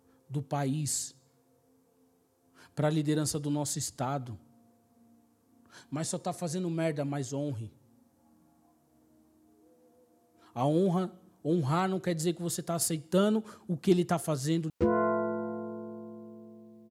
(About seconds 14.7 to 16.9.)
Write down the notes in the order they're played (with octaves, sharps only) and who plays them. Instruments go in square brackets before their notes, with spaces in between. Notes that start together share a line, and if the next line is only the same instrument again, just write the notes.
[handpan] A3 F4 B4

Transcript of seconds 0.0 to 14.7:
do país, para a liderança do nosso estado. Mas só está fazendo merda, mais honre. A honra, honrar não quer dizer que você está aceitando o que ele está fazendo